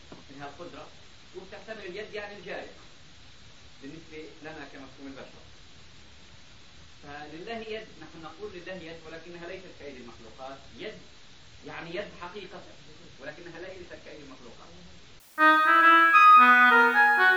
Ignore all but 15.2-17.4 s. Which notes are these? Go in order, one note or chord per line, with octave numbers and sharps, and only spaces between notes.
D#4
E4
E4
D#6
B3
A#4
G#5
F#4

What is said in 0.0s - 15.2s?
منها القدرة وتحتمل اليد يعني الجارح بالنسبة لنا كمفهوم البشر. فلله يد نحن نقول لله يد ولكنها ليست كأيدي المخلوقات. يد يعني يد حقيقة ولكنها ليست كأيدي المخلوقات.